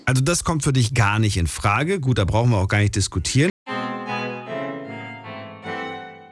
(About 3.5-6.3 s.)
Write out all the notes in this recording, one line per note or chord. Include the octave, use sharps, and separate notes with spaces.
B2 G#3 C4 A5
B2 G#3 B3 G#5
C#3 E3 A3 C4 E5
A2 F#3 A#3 F5
G#2 E3 A3 C4
G2 E3 A3 C4 F#5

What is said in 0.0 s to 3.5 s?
Also das kommt für dich gar nicht in Frage. Gut, da brauchen wir auch gar nicht diskutieren.